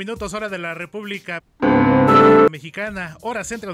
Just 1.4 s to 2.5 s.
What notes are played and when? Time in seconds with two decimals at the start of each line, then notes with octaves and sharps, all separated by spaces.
1.62 C#2 G#2 B3 C4 D4
2.08 G3 A3 C4 A4 E6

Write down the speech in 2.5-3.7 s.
Mexicana, hora centro